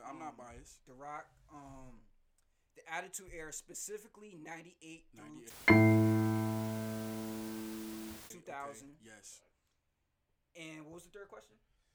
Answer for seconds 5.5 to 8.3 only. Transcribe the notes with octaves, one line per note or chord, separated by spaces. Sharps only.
A2 C7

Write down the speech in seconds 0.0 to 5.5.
I'm not Um, biased. The Rock, um, the Attitude Era, specifically '98 through 98.